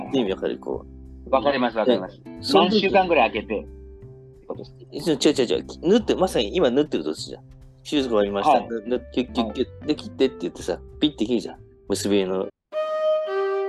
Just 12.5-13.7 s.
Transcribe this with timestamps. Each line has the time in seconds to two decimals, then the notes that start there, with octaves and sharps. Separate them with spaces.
12.74 D#5
13.28 G4